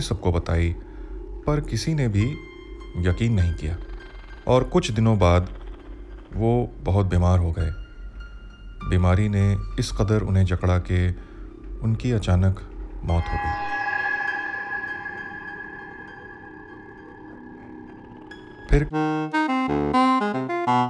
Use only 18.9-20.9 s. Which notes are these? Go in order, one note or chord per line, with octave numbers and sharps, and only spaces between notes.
D#3
D#4
C4
D2
C4
G#3
C3
F4
B2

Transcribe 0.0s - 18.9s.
सबको बताई, पर किसी ने भी यकीन नहीं किया। और कुछ दिनों बाद वो बहुत बीमार हो गए। बीमारी ने इस कदर उन्हें जकड़ा कि उनकी अचानक मौत हो गई। फिर